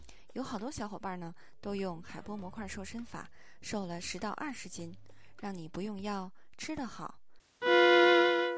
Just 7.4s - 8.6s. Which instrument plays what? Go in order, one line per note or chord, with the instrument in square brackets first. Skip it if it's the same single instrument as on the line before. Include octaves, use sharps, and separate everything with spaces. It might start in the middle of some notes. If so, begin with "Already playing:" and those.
[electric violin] F4 B4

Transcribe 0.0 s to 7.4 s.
有好多小伙伴呢，都用海波模块瘦身法瘦了十到二十斤，让你不用药，吃得好。